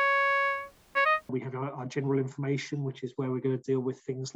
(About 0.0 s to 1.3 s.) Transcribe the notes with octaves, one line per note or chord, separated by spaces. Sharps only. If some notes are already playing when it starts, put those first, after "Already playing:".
Already playing: C#5
C#5
D#5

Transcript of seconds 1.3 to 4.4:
We have our, our, general information, which is where we're going to deal with things